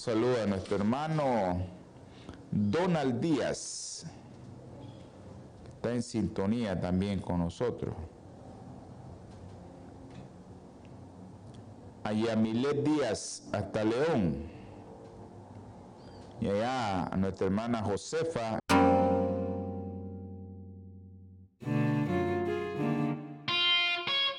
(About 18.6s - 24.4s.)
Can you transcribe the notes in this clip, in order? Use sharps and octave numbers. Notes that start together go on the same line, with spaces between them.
F#2 F3 G3 A#3 C4
B2 D3 A3
F#2 F#3 F4
F4 G#4
D3 D#3 A#3
F4
C#5